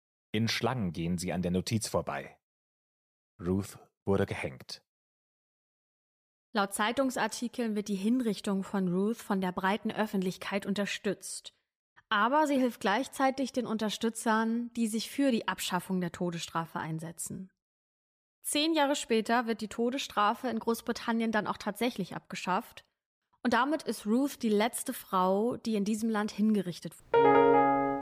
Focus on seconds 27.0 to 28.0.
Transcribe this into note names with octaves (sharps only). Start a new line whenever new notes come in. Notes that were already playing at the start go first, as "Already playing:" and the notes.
C#3 A#4
G#4
A#4
G#4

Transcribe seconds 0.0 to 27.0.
In Schlangen gehen sie an der Notiz vorbei. Ruth wurde gehängt. Laut Zeitungsartikeln wird die Hinrichtung von Ruth von der breiten Öffentlichkeit unterstützt. Aber sie hilft gleichzeitig den Unterstützern, die sich für die Abschaffung der Todesstrafe einsetzen. Zehn Jahre später wird die Todesstrafe in Großbritannien dann auch tatsächlich abgeschafft. Und damit ist Ruth die letzte Frau, die in diesem Land hingerichtet